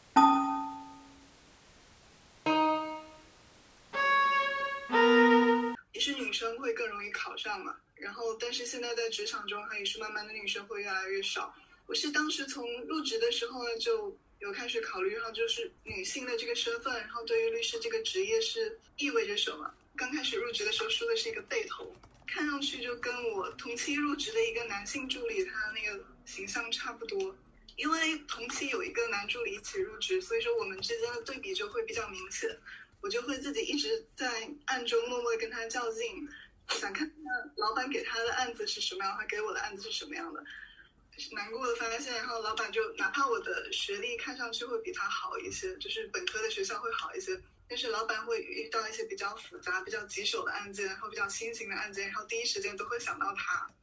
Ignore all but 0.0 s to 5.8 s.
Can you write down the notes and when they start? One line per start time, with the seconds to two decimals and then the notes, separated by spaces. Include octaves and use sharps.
0.16 C#4 A5 D#6
2.46 D#4
3.94 C#5
4.90 B3 A#4